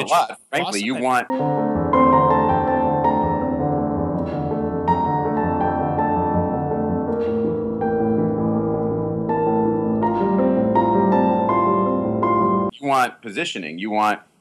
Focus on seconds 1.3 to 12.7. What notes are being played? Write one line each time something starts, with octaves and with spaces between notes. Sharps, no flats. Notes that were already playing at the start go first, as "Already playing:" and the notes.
Already playing: C4 A#5
D3
A3
E2
C4 C6
D3 A#5
A3 A5
E2 G5
C4 A5
D3
A3 A#5
E2
C4
D3
A3
E2
F2
D3
A3
F2
F2 A#5
D3
A3
A5
F2
F2 G5
D3
A3 A5
F2
F2
D3
A3
F2
A#3
A2
E3
A1
A#3 G5
A2
E3
A1
A#3
A2
E3
A1
A#3 A5
A2
E3
A1
F4 A#5
G3
C4
A2
F4 A#5
G3
C4 A5
A2
F4 C6
G3
C4
A2
F4 C6
G3